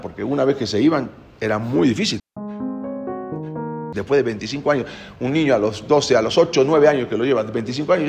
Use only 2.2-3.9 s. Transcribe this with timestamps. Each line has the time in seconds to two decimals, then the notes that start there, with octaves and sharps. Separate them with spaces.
2.36 G#3
2.60 C4
2.84 C#5
3.07 F#4
3.32 D#3
3.55 A#3